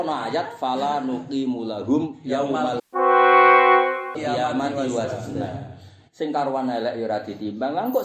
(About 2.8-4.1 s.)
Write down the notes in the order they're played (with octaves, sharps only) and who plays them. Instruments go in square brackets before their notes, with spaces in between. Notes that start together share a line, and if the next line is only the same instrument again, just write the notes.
[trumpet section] C4 F#4 B4 C5 G5 C#6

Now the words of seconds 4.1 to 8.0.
qiyamati wazna. Sing karuan elek ya ora ditimbang, lah kok